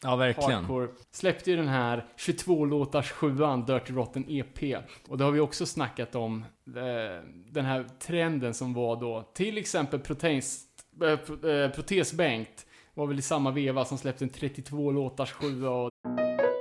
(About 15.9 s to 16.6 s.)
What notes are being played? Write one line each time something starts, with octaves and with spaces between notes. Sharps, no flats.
B1
D#5
C#5
B4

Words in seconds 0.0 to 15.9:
Ja, verkligen. Hardcore släppte ju den här 22-låtars sjuan Dirty Rotten EP. Och det har vi också snackat om, eh, den här trenden som var då, till exempel Proteins, eh, Pro- eh, Protesbänkt var väl i samma veva som släppte en 32-låtars sjua och